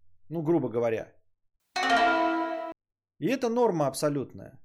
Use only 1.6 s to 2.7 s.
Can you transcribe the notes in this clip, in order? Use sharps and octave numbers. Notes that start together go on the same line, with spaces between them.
F#4
C4
A#3
E4